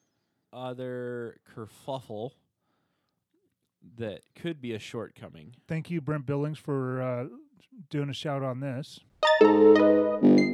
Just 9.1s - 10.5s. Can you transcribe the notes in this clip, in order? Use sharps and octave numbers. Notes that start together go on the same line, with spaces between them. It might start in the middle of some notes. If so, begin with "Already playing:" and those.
D#5 A#5 A6
G#2 A4 A#5
B4 D#5
G1
C7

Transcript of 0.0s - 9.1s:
other kerfuffle that could be a shortcoming, Thank you, Brent Billings, for uh, doing a shout on this.